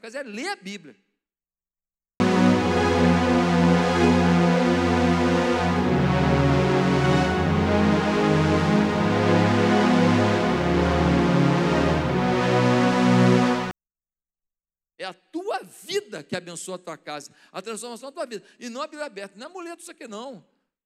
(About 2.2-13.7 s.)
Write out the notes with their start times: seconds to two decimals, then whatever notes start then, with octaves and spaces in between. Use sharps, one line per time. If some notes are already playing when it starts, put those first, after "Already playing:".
Already playing: G#2 F#3 B3
2.50 F2 F3 B3 G#4 G#5
3.69 G#4 G#5
4.08 F2 F3 B3
5.25 A#4 A#5
5.65 D#2 C#3 F#3 G#4 G#5
6.04 F#4 F#5
6.43 F4 F5
6.82 F#4 F#5
7.21 F2 D#3 G#3
8.00 G#4 G#5
8.78 G#2 F3 G#3 B3 A#4 A#5
9.17 G#4 G#5
9.57 F#4 F#5
10.35 D#2 C#3 F3 F#4 F#5
10.75 F#4 F#5
11.53 D#4 D#5
11.93 B2 F#3 B3
12.31 D#4 D#5
12.71 C#4 C#5
13.10 A#3 A#4